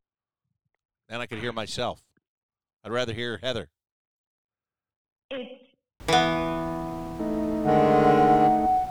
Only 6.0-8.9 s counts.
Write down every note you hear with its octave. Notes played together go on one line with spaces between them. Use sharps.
E3 B3
A3 D#4
D3 D#3 G#3 F#5